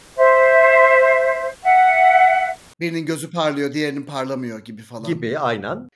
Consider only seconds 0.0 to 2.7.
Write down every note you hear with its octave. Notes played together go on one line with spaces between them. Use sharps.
C5 E5
E5 F#5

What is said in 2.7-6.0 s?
Birinin gözü parlıyor diğerinin parlamıyor gibi falan. Gibi aynen.